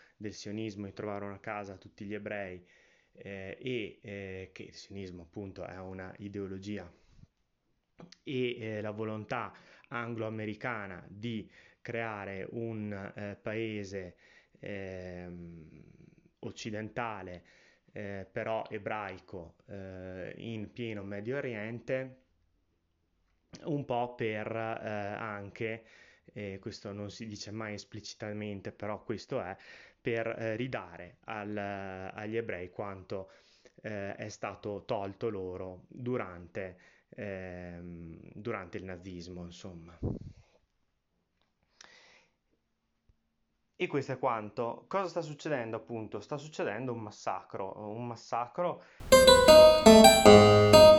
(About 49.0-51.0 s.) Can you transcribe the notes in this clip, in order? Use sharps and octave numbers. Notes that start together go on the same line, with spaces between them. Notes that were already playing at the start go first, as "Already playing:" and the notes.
C5
B4
D#4
A3
G5
G#2
D#4